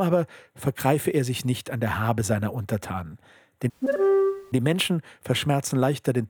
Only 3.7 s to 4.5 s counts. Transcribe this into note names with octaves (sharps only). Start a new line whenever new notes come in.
C4
C#5
D5
G4